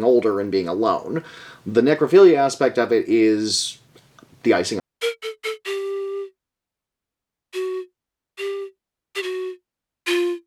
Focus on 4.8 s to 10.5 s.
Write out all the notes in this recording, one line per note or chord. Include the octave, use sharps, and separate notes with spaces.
A#4
A4
A4
G4
F#4
G4
G4
F#4
F4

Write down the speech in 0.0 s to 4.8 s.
older and being alone. The necrophilia aspect of it is the icing